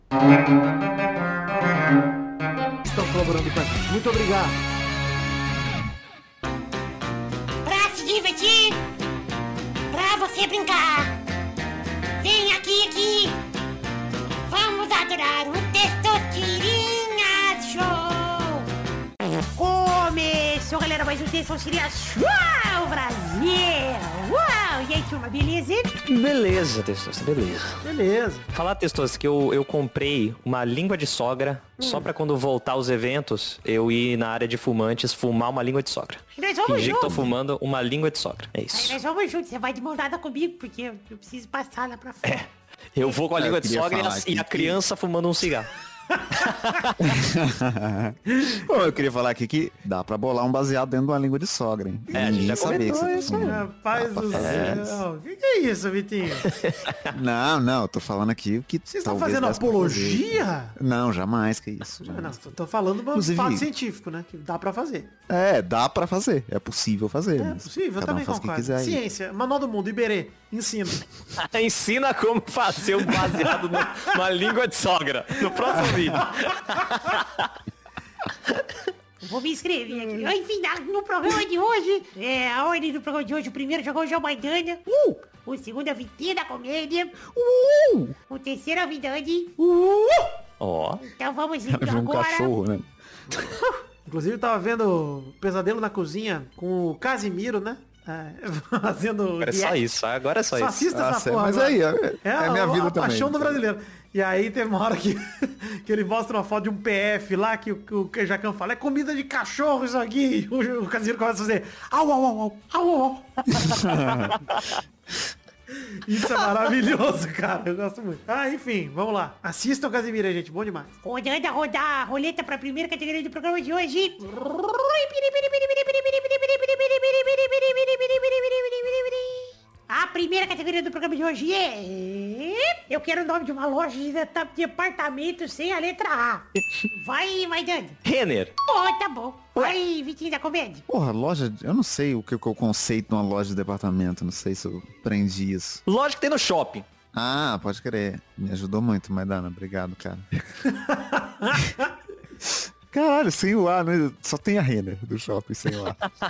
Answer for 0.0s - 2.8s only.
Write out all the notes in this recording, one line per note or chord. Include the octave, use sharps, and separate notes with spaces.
C3
C#3
D#3
C#3
D#3
G3
G3
F3
G3
F3
D#3
C#3
D#3
C4